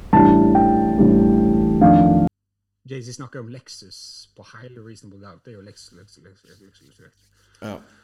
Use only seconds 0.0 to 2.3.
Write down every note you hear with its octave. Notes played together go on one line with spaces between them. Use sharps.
A1 A2 G3 D4 A5
G5
A1 A2 G3 D4
F2 D#3 A3 D4 F5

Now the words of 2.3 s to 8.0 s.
JC snakker om Lexus på hele Reasonable Doubt. Det er jo Lexus, Lexus, Lexus, Lexus, Lexus. Ja.